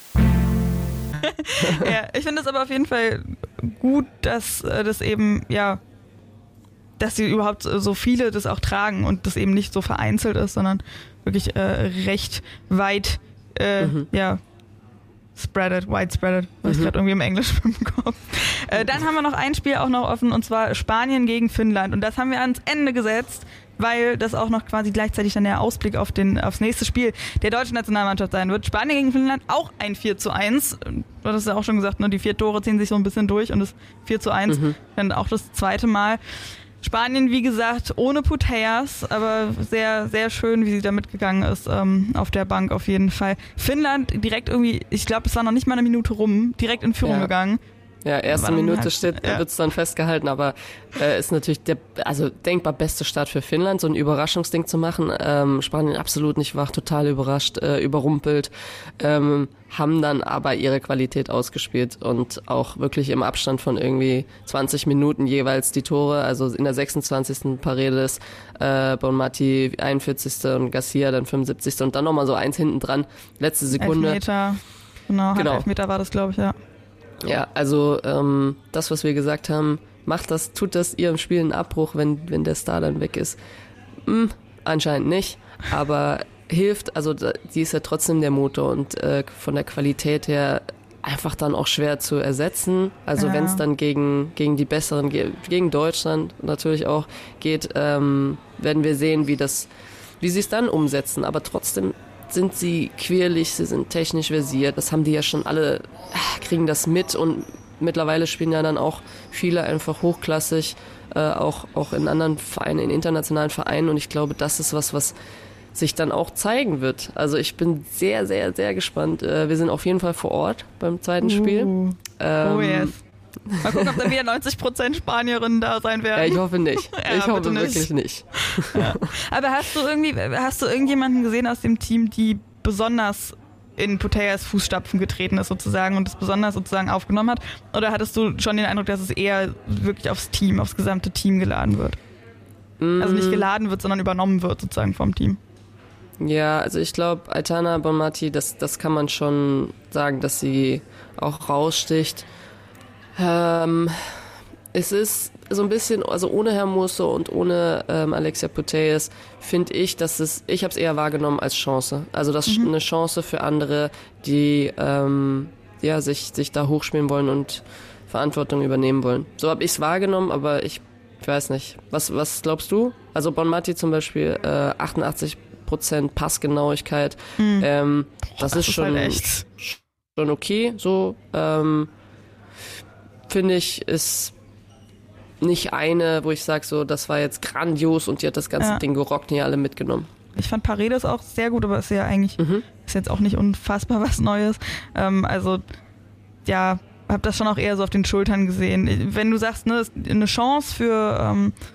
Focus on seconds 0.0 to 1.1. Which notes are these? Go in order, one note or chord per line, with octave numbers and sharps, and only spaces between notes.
C2 C3 F3 A3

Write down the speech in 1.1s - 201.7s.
ja, ich finde es aber auf jeden Fall gut, dass äh, das eben, ja, dass sie überhaupt so viele das auch tragen und das eben nicht so vereinzelt ist, sondern wirklich äh, recht weit, äh, mhm. ja, spreadet, widespreadet, was mhm. ich gerade irgendwie im Englisch im Kopf. Äh, dann haben wir noch ein Spiel auch noch offen und zwar Spanien gegen Finnland und das haben wir ans Ende gesetzt weil das auch noch quasi gleichzeitig dann der Ausblick auf den, aufs nächste Spiel der deutschen Nationalmannschaft sein wird. Spanien gegen Finnland auch ein 4 zu 1. Du hast ja auch schon gesagt, ne, die vier Tore ziehen sich so ein bisschen durch und das 4 zu 1 mhm. dann auch das zweite Mal. Spanien, wie gesagt, ohne Puteas, aber sehr, sehr schön, wie sie da mitgegangen ist, ähm, auf der Bank auf jeden Fall. Finnland direkt irgendwie, ich glaube, es war noch nicht mal eine Minute rum, direkt in Führung ja. gegangen. Ja, erste Wann Minute steht, ja. wird's dann festgehalten, aber äh, ist natürlich der, also denkbar beste Start für Finnland, so ein Überraschungsding zu machen. Ähm, Spanien absolut nicht wach, total überrascht, äh, überrumpelt, ähm, haben dann aber ihre Qualität ausgespielt und auch wirklich im Abstand von irgendwie 20 Minuten jeweils die Tore, also in der 26. Paredes, äh, Bonmati 41. und Garcia dann 75. und dann nochmal so eins hinten dran, letzte Sekunde. Elfmeter. Genau, Genau. Elfmeter war das, glaube ich, ja. Ja, also ähm, das, was wir gesagt haben, macht das, tut das ihrem Spiel einen Abbruch, wenn, wenn der Star dann weg ist? Hm, anscheinend nicht, aber hilft, also sie ist ja trotzdem der Motor und äh, von der Qualität her einfach dann auch schwer zu ersetzen. Also Ja. wenn es dann gegen, gegen die besseren, ge- gegen Deutschland natürlich auch geht, ähm, werden wir sehen, wie das, wie sie es dann umsetzen. Aber trotzdem sind sie quirlig, sie sind technisch versiert. Das haben die ja schon alle, ah, kriegen das mit und mittlerweile spielen ja dann auch viele einfach hochklassig, äh, auch, auch in anderen Vereinen, in internationalen Vereinen. Und ich glaube, das ist was, was sich dann auch zeigen wird. Also ich bin sehr, sehr, sehr gespannt. Äh, wir sind auf jeden Fall vor Ort beim zweiten Spiel. Uh. Ähm, oh yes. Mal gucken, ob da wieder 90% Spanierinnen da sein werden. Ja, ich hoffe nicht. Ja, ich hoffe nicht. wirklich nicht. Aber hast du irgendwie, hast du irgendjemanden gesehen aus dem Team, die besonders in Putellas Fußstapfen getreten ist sozusagen und es besonders sozusagen aufgenommen hat? Oder hattest du schon den Eindruck, dass es eher wirklich aufs Team, aufs gesamte Team geladen wird? Also Mm. nicht geladen wird, sondern übernommen wird sozusagen vom Team. Ja, also ich glaube, Aitana Bonmati, das, das kann man schon sagen, dass sie auch raussticht. Ähm, es ist so ein bisschen, also ohne Hermoso und ohne ähm, Alexia Putellas finde ich, dass es, ich habe es eher wahrgenommen als Chance. Also das ist eine Chance für andere, die ähm, ja, sich, sich da hochspielen wollen und Verantwortung übernehmen wollen. So habe ich es wahrgenommen, aber ich, ich weiß nicht. Was, was glaubst du? Also Bonmati zum Beispiel, äh, 88 Prozent Passgenauigkeit. Mhm. Ähm, das, das ist schon, halt echt. schon okay. So ähm, finde ich ist nicht eine, wo ich sage so, das war jetzt grandios und die hat das ganze Ja. Ding gerockt, und hier alle mitgenommen. Ich fand Paredes auch sehr gut, aber ist ja eigentlich, Mhm. ist jetzt auch nicht unfassbar was Neues. Ähm, also, ja, hab das schon auch eher so auf den Schultern gesehen. Wenn du sagst, ne, eine Chance für, ähm,